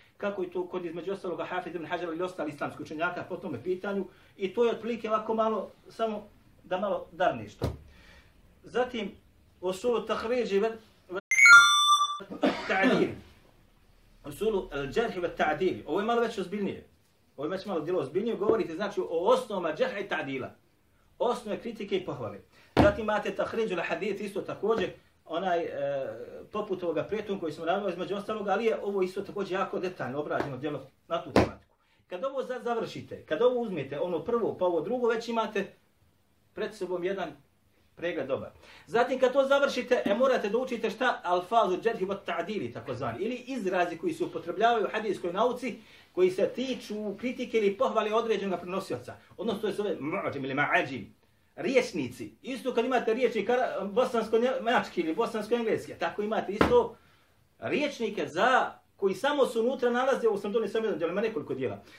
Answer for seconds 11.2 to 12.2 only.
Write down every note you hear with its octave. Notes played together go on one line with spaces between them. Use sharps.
C7
C#7
F6
D6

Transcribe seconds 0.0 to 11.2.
kako je to kod između ostalog Hafid ibn Hajar ili ostali islamski učenjaka po tome pitanju. I to je otprilike ovako malo, samo da malo dar nešto. Zatim, usulu tahriđi ve